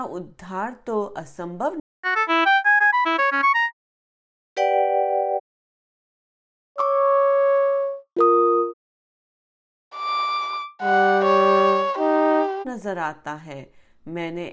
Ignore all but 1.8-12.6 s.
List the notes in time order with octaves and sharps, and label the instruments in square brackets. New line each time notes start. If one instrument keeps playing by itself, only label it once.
[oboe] F#4
A4
E4
G5
G#5
G#5
B5
E4
C#5
C#4
C#6
A#5
[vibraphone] G4 B4 D5 F#5 G5
[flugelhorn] C#5 [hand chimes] C#6 D6 E6
[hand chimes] F4 A#4 D#6
[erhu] D6
[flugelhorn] G3 [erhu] F#5
[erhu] C#5
[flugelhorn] D#4 [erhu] G4